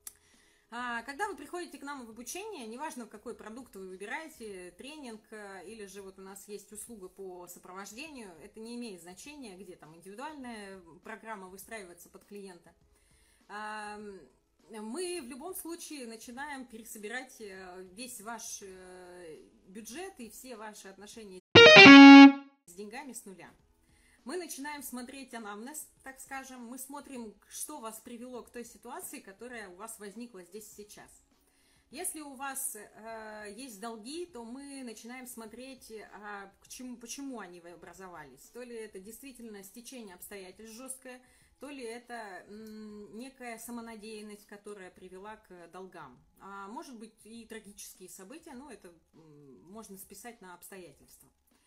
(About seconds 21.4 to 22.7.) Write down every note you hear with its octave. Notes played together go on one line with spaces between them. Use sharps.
A#4
D#5
G4
C#4